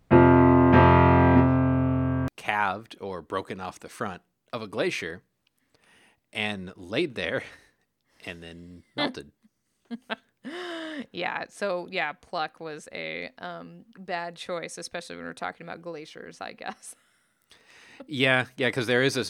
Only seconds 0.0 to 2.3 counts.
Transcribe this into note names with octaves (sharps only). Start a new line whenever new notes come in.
F2 C3 F3
F2 C3 F3
C3